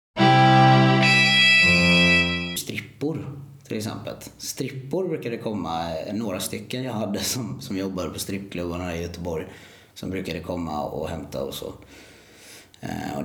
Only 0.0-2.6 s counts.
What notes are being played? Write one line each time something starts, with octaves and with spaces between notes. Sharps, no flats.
C3 G3 E4 G4
E5 D7 D#7
F2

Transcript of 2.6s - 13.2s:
strippor till exempel. Strippor brukade komma, eh, några stycken jag hade som, som jobbade på strippklubbarna i Göteborg som brukade komma och hämta och så. Och